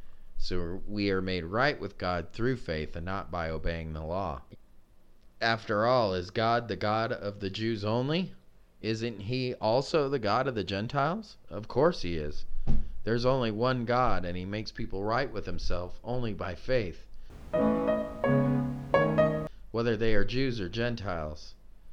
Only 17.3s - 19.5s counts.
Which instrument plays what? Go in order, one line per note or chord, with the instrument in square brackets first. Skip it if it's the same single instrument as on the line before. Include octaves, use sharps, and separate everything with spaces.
[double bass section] E3 A3 C#4 [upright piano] D#5
[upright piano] D#5
[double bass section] C#3 G#3 B3 [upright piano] C#5
[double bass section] D#3 [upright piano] C#5
[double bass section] A3 C#4
[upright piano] D#5